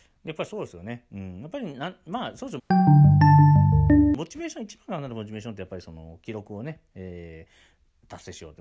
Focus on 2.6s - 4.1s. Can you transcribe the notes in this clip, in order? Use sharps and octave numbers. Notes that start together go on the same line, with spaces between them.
F#3 G5
D3
G2
D3 A5
D3
G2
D2
D4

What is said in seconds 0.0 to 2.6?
やっぱりそうですよね。うん。やっぱりな、まあ、そうですよ。